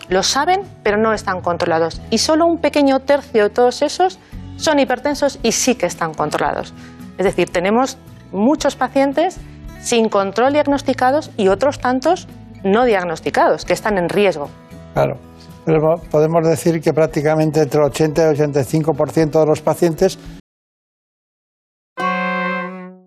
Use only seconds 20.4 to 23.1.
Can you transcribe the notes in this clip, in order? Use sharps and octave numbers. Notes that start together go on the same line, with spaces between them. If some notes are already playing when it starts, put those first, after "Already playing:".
F#3 F#4 C5